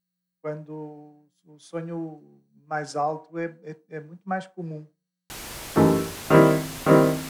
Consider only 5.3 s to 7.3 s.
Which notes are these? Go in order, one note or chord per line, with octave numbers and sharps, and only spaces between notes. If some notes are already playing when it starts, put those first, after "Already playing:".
F#2 E3 A3 D#4 G4
D#3 G3 C4 E4
D#3 G3 C4 E4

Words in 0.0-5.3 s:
quando o sonho mais alto é, é, é muito mais comum